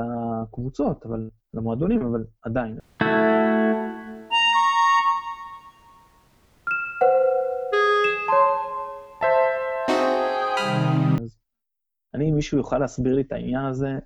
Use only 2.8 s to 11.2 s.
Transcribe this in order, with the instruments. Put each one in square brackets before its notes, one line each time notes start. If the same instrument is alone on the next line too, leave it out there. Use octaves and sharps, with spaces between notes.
[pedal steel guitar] A3 E4 F#4
[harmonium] A#5 [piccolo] F7
[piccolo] C#6
[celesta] F6 E7
B4 C5 F#5
[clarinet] G#4
[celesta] E7
[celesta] C#5 A5 [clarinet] C6
[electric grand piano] C5 E5 A5
[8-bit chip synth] C4 D#4 F#4 [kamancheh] G#4 G5
[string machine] C3 D#3 G3 [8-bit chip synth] B5 D#6 F6